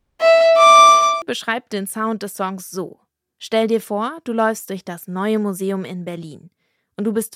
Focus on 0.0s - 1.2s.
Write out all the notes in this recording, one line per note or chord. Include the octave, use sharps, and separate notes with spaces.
E5
D6